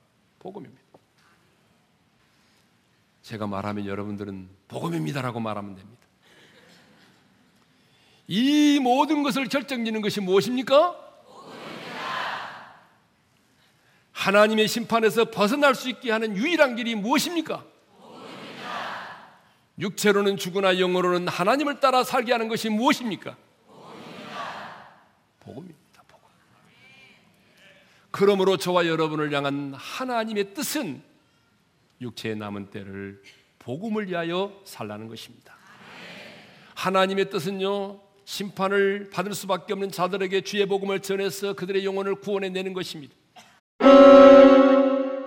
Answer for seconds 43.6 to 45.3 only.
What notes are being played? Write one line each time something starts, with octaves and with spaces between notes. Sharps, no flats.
C4 C#4 F#4